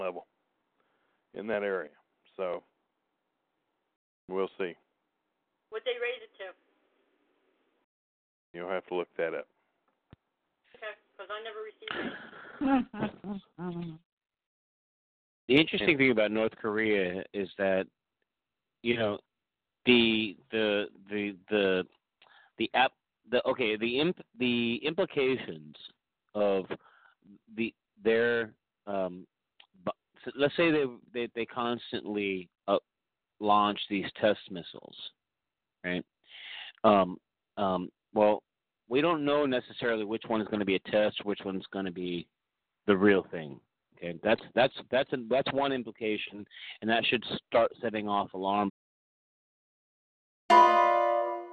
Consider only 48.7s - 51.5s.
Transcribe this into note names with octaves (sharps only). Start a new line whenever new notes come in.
F4 B4 D5 D#5